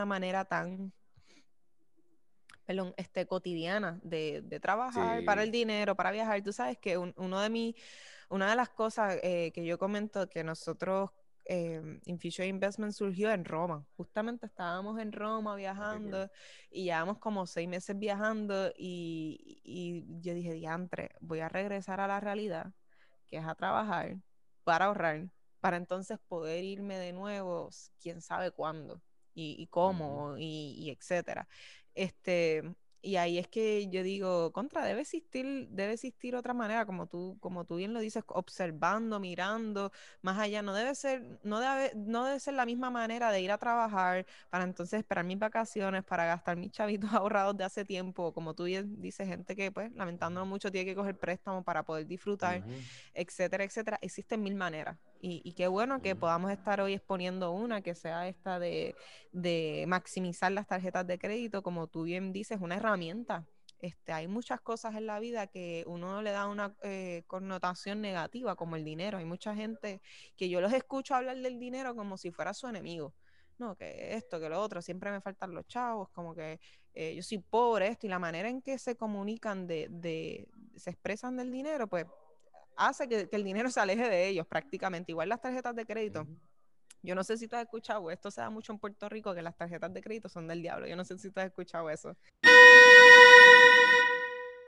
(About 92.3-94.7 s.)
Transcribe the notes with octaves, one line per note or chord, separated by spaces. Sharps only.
B4 A#6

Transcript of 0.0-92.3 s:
manera tan perdón, este, cotidiana de, de trabajar para el dinero, para viajar. Tú sabes que uno de mis, una de las cosas eh, que yo comento que nosotros eh, Infusion Investment surgió en Roma. Justamente estábamos en Roma viajando y llevamos como seis meses viajando y, y yo dije, diantre, voy a regresar a la realidad, que es a trabajar para ahorrar, para entonces poder irme de nuevo, quién sabe cuándo y, cómo y, y, etcétera. Este, y ahí es que yo digo, contra, debe existir, debe existir otra manera, como tú, como tú bien lo dices, observando, mirando, más allá. No debe ser, no debe, no debe ser la misma manera de ir a trabajar para entonces esperar mis vacaciones, para gastar mis chavitos ahorrados de hace tiempo. Como tú bien dices, gente que, pues, lamentándolo mucho, tiene que coger préstamo para poder disfrutar, etcétera, etcétera. Existen mil maneras. Y, qué bueno que podamos estar hoy exponiendo una que sea esta de, de maximizar las tarjetas de crédito, como tú bien dices, una herramienta. Este, hay muchas cosas en la vida que uno le da una eh, connotación negativa, como el dinero. Hay mucha gente que yo los escucho hablar del dinero como si fuera su enemigo. No, que esto, que lo otro, siempre me faltan los chavos, como que eh, yo soy pobre, esto, y la manera en que se comunican, de, de, se expresan del dinero, pues hace que, el dinero se aleje de ellos prácticamente. Igual las tarjetas de crédito. Yo no sé si tú has escuchado, esto se da mucho en Puerto Rico, que las tarjetas de crédito son del diablo. Yo no sé si tú has escuchado eso.